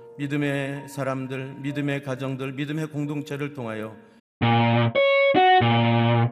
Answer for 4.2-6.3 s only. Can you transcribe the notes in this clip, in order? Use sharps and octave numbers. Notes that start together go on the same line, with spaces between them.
A#2
C#5
F#4
A#2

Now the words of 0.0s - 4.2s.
믿음의 사람들, 믿음의 가정들, 믿음의 공동체를 통하여